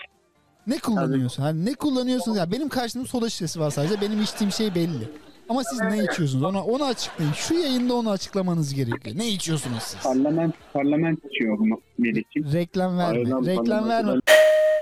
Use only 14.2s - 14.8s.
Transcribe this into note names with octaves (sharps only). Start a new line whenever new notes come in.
D#5